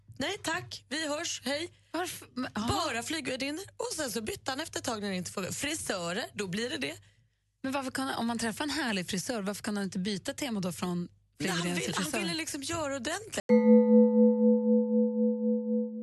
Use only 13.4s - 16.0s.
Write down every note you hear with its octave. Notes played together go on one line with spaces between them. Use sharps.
A3 B4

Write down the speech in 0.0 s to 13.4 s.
nej tack, vi hörs, hej. Varför? Men, aha. Bara flygvärdinnor. Och sen så bytte han efter ett tag när det inte funkade. Frisörer, då blir det det. Men varför kan, om man träffar en härlig frisör, varför kan han inte byta tema då från Nej, han, flygvärdinna vill, han ville liksom göra ordentligt.